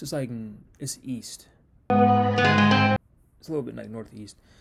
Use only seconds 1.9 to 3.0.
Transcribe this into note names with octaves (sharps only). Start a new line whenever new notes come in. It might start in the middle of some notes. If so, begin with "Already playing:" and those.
Already playing: G#2 B3
B3
G#2 G#3
G#3
C4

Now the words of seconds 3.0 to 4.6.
It's a little bit like northeast.